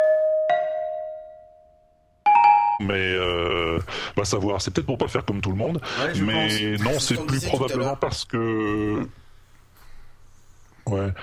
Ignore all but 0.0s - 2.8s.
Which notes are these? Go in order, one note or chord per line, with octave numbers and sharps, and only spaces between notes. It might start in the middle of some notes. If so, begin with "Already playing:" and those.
Already playing: D#5
F5
G#5
A#5
G#5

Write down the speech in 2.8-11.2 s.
Mais euh, va savoir, c'est peut-être pour pas faire comme tout le monde. Ouais, je mais pense. non, C'est plus probablement parce que. Ouais.